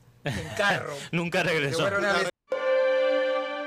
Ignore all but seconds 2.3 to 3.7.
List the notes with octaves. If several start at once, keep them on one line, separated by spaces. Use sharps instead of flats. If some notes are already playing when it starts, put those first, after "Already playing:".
D4 C5 D5 G5